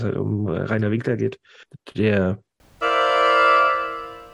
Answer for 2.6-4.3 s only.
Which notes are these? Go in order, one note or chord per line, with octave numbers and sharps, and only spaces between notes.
E4 A#4 C5 D5 E5 F5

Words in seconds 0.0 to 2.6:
es halt um Rainer Winkler geht, der